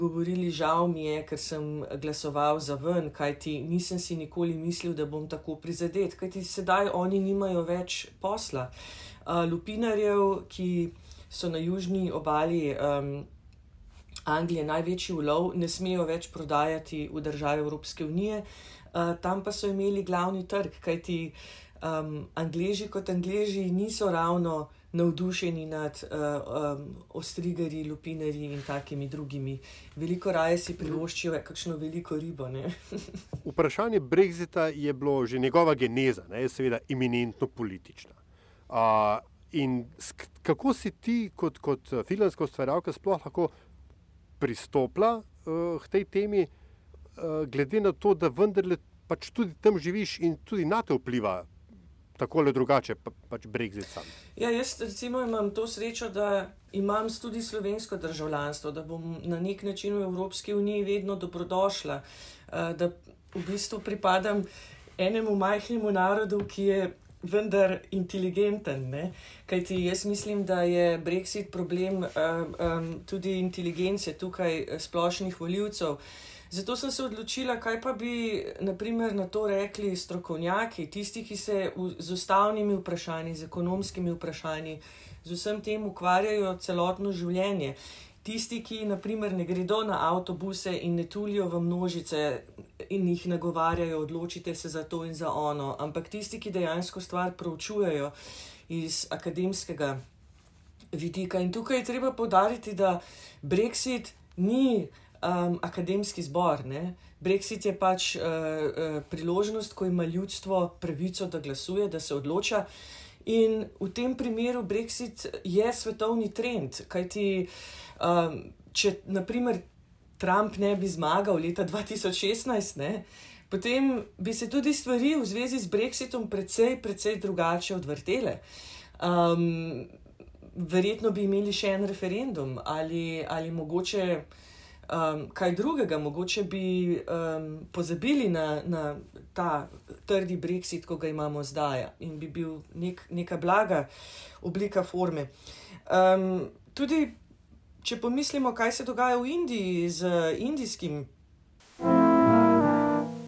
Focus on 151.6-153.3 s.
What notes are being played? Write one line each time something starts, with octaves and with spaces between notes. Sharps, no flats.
A2 F3 A3 C4 E4
A2 G3 A#3
E3 A#3 D4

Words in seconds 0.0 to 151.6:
govorili, žal mi je, ker sem glasoval za ven, kajti nisem si nikoli mislil, da bom tako prizadet, kajti sedaj oni nimajo več posla. Uh, lupinarjev, ki so na južni obali um, Anglije največji ulov, ne smejo več prodajati v države Evropske unije, uh, tam pa so imeli glavni trg, kajti um, Angleži kot Angleži niso ravno navdušeni nad uh, um, ostrigari, lupinari in takimi drugimi. Veliko raje si privoščijo kakšno veliko ribo. Vprašanje Brexita je bilo že njegova geneza, ne, seveda eminentno politična. Uh, in kako si ti, kot, kot filmska ustvarjalka, sploh lahko pristopila uh, k tej temi, uh, glede na to, da vendarle pač tudi tam živiš in tudi na te vpliva tako ali drugače, pa, pač Brexit sam. Ja, jaz recimo imam to srečo, da imam tudi slovensko državljanstvo, da bom na nek način v Evropski uniji vedno dobrodošla, eh, da v bistvu pripadam enemu majhnemu narodu, ki je. Vendar inteligenten, ne? kajti jaz mislim, da je Brexit problem um, um, tudi inteligence tukaj splošnih voljivcev. Uh, Zato sem se odločila, kaj pa bi naprimer, na to rekli strokovnjaki, tisti, ki se v, z ustavnimi vprašanji, z ekonomskimi vprašanji, z vsem tem ukvarjajo celotno življenje. Tisti, ki naprimer, ne gredo na avtobuse in ne tulijo v množice in jih nagovarjajo, odločite se za to in za ono, ampak tisti, ki dejansko stvar proučujejo iz akademskega vidika. In tukaj je treba podariti, da Brexit ni um, akademski zbor. Ne? Brexit je pač uh, uh, priložnost, ko ima ljudstvo pravico, da glasuje, da se odloča. In v tem primeru Brexit je svetovni trend, kajti um, če naprimer Trump ne bi zmagal leta 2016, ne, potem bi se tudi stvari v zvezi z Brexitom precej, precej drugače odvrtele. Um, verjetno bi imeli še en referendum ali, ali mogoče um, kaj drugega, mogoče bi um, pozabili na, na ta trdi brexit, ko ga imamo zdaj in bi bil nek, neka blaga oblika forme. Um, tudi, če pomislimo, kaj se dogaja v Indiji z indijskim